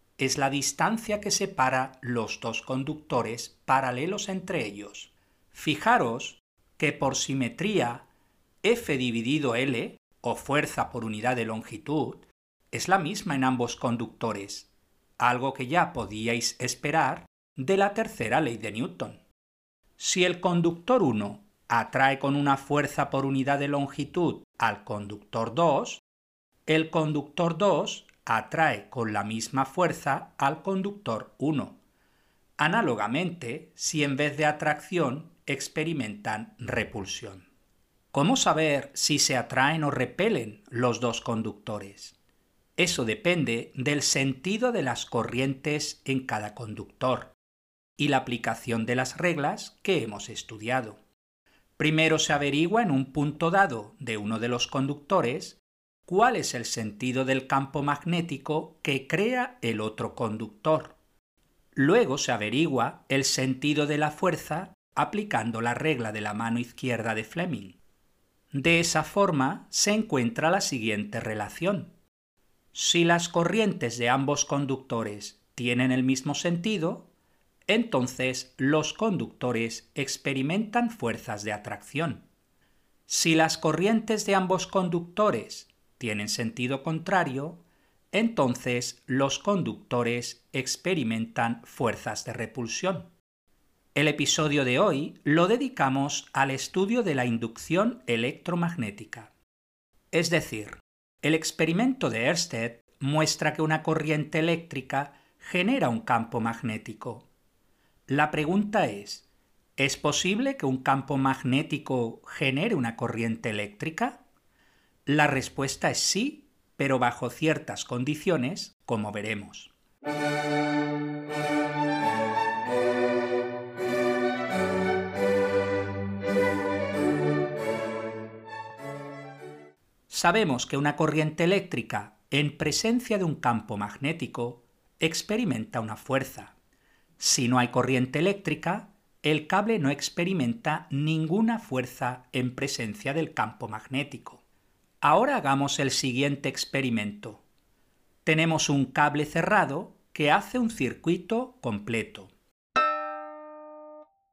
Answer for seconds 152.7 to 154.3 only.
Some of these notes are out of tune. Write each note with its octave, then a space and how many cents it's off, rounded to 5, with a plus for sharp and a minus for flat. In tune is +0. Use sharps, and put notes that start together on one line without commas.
D#4 -45 G5 +0 E6 +0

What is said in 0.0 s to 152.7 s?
es la distancia que separa los dos conductores paralelos entre ellos. Fijaros que por simetría F dividido L, o fuerza por unidad de longitud, es la misma en ambos conductores, algo que ya podíais esperar de la tercera ley de Newton. Si el conductor 1 atrae con una fuerza por unidad de longitud al conductor 2, el conductor 2 atrae con la misma fuerza al conductor 1. Análogamente, si en vez de atracción experimentan repulsión. ¿Cómo saber si se atraen o repelen los dos conductores? Eso depende del sentido de las corrientes en cada conductor y la aplicación de las reglas que hemos estudiado. Primero se averigua en un punto dado de uno de los conductores cuál es el sentido del campo magnético que crea el otro conductor. Luego se averigua el sentido de la fuerza aplicando la regla de la mano izquierda de Fleming. De esa forma se encuentra la siguiente relación. Si las corrientes de ambos conductores tienen el mismo sentido, entonces los conductores experimentan fuerzas de atracción. Si las corrientes de ambos conductores tienen sentido contrario, entonces los conductores experimentan fuerzas de repulsión. El episodio de hoy lo dedicamos al estudio de la inducción electromagnética. Es decir, el experimento de Ørsted muestra que una corriente eléctrica genera un campo magnético. La pregunta es, ¿es posible que un campo magnético genere una corriente eléctrica? La respuesta es sí, pero bajo ciertas condiciones, como veremos. Sabemos que una corriente eléctrica en presencia de un campo magnético experimenta una fuerza. Si no hay corriente eléctrica, el cable no experimenta ninguna fuerza en presencia del campo magnético. Ahora hagamos el siguiente experimento. Tenemos un cable cerrado que hace un circuito completo.